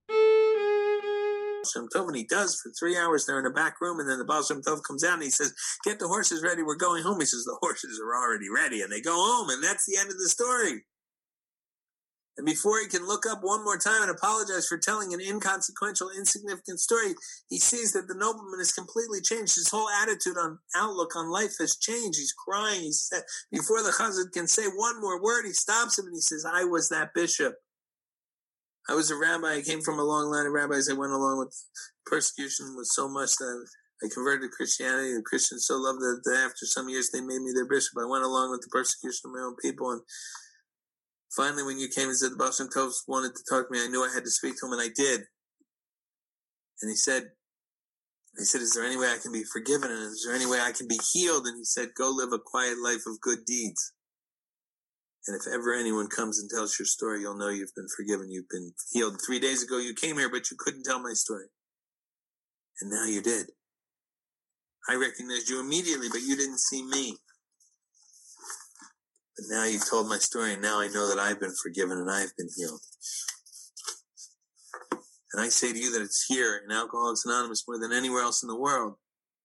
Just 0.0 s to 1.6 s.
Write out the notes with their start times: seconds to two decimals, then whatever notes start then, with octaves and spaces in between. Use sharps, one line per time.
0.10 A4
0.57 G#4
1.02 G#4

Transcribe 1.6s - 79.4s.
Shem Tov. And he does for three hours. They're in a back room. And then the Baal Shem Tov comes out and he says, get the horses ready. We're going home. He says, the horses are already ready. And they go home. And that's the end of the story. And before he can look up one more time and apologize for telling an inconsequential, insignificant story, he sees that the nobleman has completely changed. His whole attitude on outlook on life has changed. He's crying. He said, before the chazan can say one more word, he stops him and he says, I was that bishop. I was a rabbi. I came from a long line of rabbis. I went along with persecution with so much that I converted to Christianity. The Christians so loved that, that after some years they made me their bishop. I went along with the persecution of my own people. And finally, when you came and said the Shem Tov wanted to talk to me, I knew I had to speak to him, and I did. And he said, I said, is there any way I can be forgiven? And is there any way I can be healed? And he said, go live a quiet life of good deeds. And if ever anyone comes and tells your story, you'll know you've been forgiven. You've been healed. Three days ago, you came here, but you couldn't tell my story. And now you did. I recognized you immediately, but you didn't see me. But now you've told my story, and now I know that I've been forgiven and I've been healed. And I say to you that it's here in Alcoholics Anonymous more than anywhere else in the world